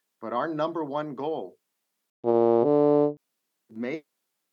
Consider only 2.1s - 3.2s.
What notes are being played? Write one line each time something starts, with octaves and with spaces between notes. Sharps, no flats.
A#2
D3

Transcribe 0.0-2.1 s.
but our number one goal